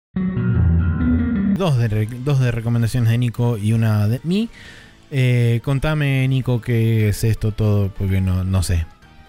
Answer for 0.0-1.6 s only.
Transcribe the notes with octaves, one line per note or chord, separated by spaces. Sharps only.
F#3
A#2
E2
D2
B3
A#3
G3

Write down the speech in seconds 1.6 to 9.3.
dos, de, dos de recomendaciones de Nico y una de mí. Eh, contame Nico qué es esto todo porque no, no sé.